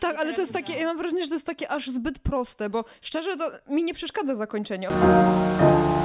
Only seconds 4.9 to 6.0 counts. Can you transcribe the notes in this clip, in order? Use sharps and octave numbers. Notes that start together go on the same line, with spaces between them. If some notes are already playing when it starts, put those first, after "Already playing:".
Already playing: D#2 D#3 F#3 D#6
D#2 D#3 F#3 F5
D2 D3 F3 D#5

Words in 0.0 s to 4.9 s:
Tak, ale to jest takie, ja mam wrażenie, że to jest takie aż zbyt proste, bo szczerze to mi nie przeszkadza zakończenie.